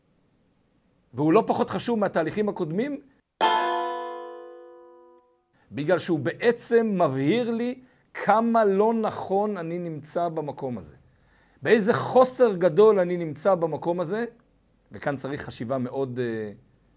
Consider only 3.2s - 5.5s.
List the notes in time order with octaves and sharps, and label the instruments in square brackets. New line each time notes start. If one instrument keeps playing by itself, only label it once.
[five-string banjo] B3 F4 A4 G#5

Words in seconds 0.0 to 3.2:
והוא לא פחות חשוב מהתהליכים הקודמים,